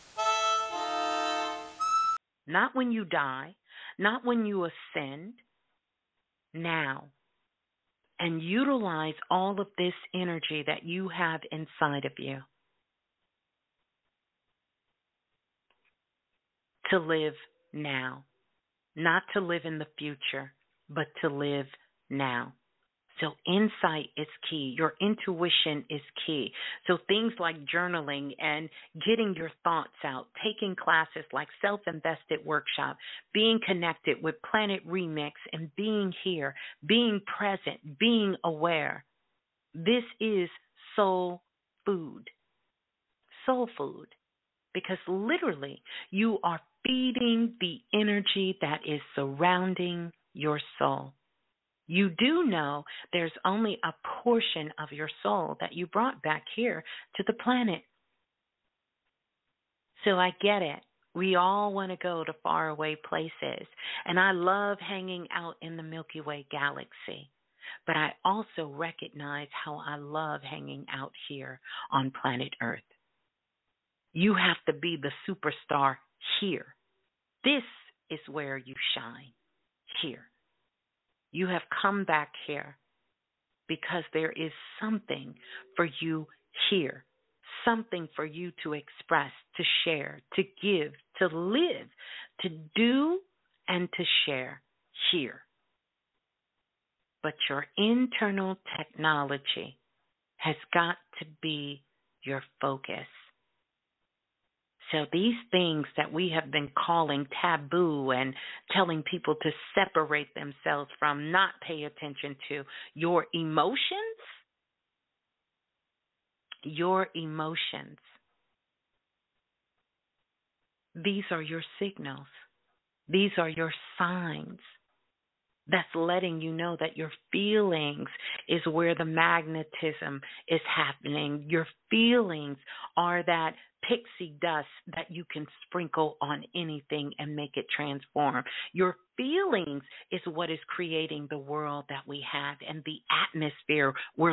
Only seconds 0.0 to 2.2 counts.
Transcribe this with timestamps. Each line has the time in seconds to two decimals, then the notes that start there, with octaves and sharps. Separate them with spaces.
0.18 A4 E5
0.71 D#4 F4 A4
1.81 E6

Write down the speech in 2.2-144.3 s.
Not when you die, not when you ascend, now. And utilize all of this energy that you have inside of you to live now. Not to live in the future, but to live now. So insight is key. Your intuition is key. So things like journaling and getting your thoughts out, taking classes like Self-Invested Workshop, being connected with Planet Remix and being here, being present, being aware. This is soul food. Soul food. Because literally you are feeding the energy that is surrounding your soul you do know there's only a portion of your soul that you brought back here to the planet. So I get it. We all want to go to faraway places. And I love hanging out in the Milky Way galaxy. But I also recognize how I love hanging out here on planet Earth. You have to be the superstar here. This is where you shine. Here. You have come back here because there is something for you here, something for you to express, to share, to give, to live, to do, and to share here. But your internal technology has got to be your focus. So these things that we have been calling taboo and telling people to separate themselves from, not pay attention to your emotions, your emotions. These are your signals. These are your signs that's letting you know that your feelings is where the magnetism is happening. Your feelings are that pixie dust that you can sprinkle on anything and make it transform. Your feelings is what is creating the world that we have and the atmosphere we're